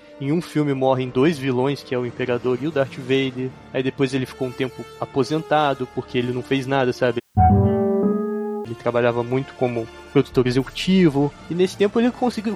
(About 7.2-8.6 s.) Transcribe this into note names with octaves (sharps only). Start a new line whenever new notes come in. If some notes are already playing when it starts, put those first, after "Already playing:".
E2 G#2 F#5
G2 A#2 G3
A3
G#4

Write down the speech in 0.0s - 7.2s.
em um filme morrem dois vilões, que é o Imperador e o Darth Vader. Aí depois ele ficou um tempo aposentado, porque ele não fez nada, sabe?